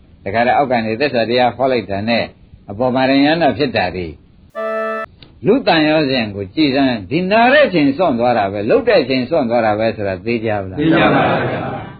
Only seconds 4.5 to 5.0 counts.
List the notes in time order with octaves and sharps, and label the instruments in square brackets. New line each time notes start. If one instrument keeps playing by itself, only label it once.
[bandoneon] A3 D5 E5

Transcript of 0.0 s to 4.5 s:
တခါတည်းအောက်ကနေသက်သာတရားဟောလိုက်တာနဲ့အပေါ်မှာရယန္တာဖြစ်တာဒီ